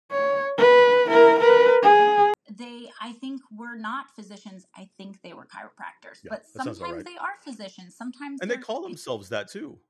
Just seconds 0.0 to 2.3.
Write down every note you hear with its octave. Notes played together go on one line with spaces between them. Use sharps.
C#5
B4
E4 A#4
A#4 B4
G#4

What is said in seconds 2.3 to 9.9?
they i think were not physicians i think they were chiropractors Yeah, but that sounds about sometimes right. they are physicians sometimes and they call themselves that too.